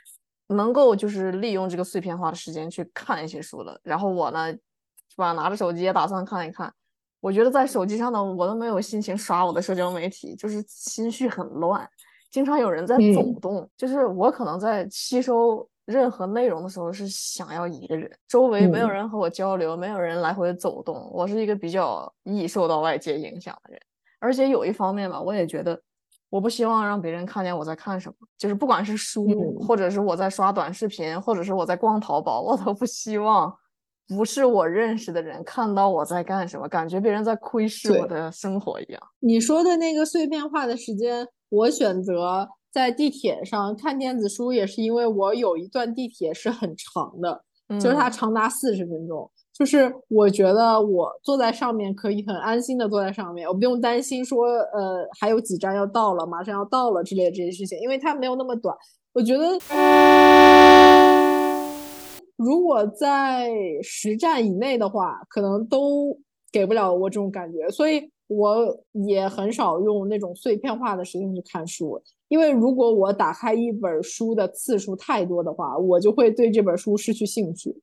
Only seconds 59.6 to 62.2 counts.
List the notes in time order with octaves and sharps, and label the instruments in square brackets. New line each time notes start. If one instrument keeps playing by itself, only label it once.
[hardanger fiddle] D4 F#4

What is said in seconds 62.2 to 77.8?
如果在十站以内的话，可能都。给不了我这种感觉，所以我也很少用那种碎片化的时间去看书。因为如果我打开一本书的次数太多的话，我就会对这本书失去兴趣。